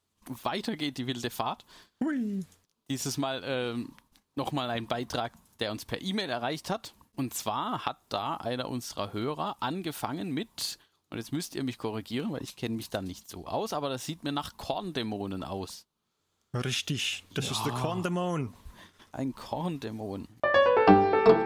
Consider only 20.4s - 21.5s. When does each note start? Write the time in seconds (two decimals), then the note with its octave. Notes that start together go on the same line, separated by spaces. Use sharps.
20.44 D5
20.54 C#5
20.66 B4
20.77 A4
20.87 G2 G4
21.13 A4
21.26 E3 A3